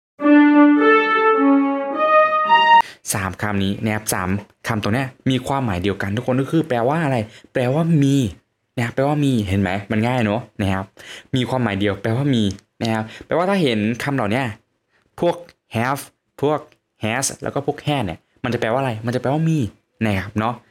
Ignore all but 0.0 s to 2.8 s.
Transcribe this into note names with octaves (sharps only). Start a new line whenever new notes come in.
D4
A4
C#4
D#5
A#5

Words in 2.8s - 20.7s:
3คำนี้นะครับสาม คำตัวเนี้มีความหมายเดียวกันทุกคนก็คือ แปลว่าอะไรแปลว่ามีนะครับแปลว่ามีเห็นไหมมันง่ายเนอะนะครับมีความหมายเดียว แปลว่ามีนะครับแปลว่าถ้าเห็นคำเหล่านี้พวก have พวก has แล้วก็พวก had เนี่ยมันจะแปลว่าอะไร มันจะแปลว่ามี นะครับเนาะ